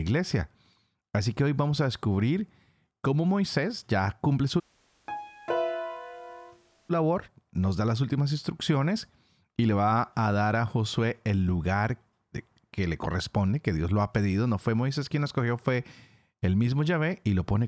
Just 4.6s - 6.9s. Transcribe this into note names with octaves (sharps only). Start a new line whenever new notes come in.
G#5
F4 B4 E5